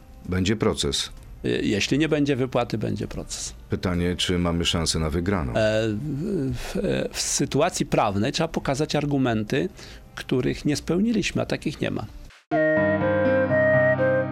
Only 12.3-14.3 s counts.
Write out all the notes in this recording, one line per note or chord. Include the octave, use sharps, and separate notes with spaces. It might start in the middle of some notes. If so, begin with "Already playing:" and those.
D#3 D#5 F5
G2
G2 C5
C4
C3 D#5
C3
D#4 C5